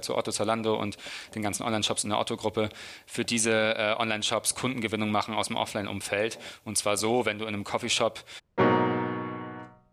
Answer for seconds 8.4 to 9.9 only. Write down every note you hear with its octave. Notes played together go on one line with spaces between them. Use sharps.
G#2 B2 F#3 A#3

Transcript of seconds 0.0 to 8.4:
zu Otto Zalando und den ganzen Online-Shops in der Otto-Gruppe, für diese äh, Online-Shops Kundengewinnung machen aus dem Offline-Umfeld. Und zwar so, wenn du in einem Coffeeshop,